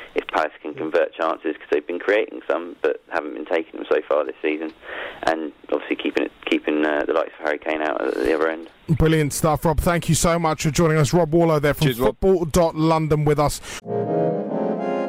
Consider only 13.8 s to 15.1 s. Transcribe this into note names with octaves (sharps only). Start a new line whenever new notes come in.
A#2 C#3 F3 G#3 A#3
C#3 E3 A#3 C#4 D#4
G3 G#3
F3 F#3 G#3 A3 C4 D4
G#3 C4 C#4 F4 F5 G#5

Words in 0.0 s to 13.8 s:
if Palace can convert chances because they've been creating some but haven't been taking them so far this season, and obviously keeping it keeping uh, the likes of Harry Kane out at the other end. Brilliant stuff, Rob. Thank you so much for joining us. Rob Warlow there from football.london with us